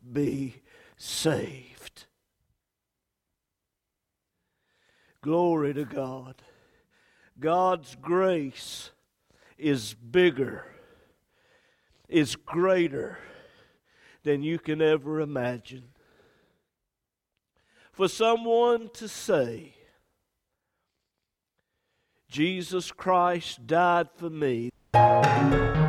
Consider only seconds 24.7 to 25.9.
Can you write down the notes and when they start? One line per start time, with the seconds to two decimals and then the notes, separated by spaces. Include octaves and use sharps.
24.94 A#2 C5 D#5 G#5
25.23 D3 G4 D#5
25.36 C#4 F#4
25.51 D1 A4 C#5
25.75 D#3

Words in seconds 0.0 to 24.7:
be saved. Glory to God. God's grace is bigger, is greater than you can ever imagine. For someone to say, Jesus Christ died for me,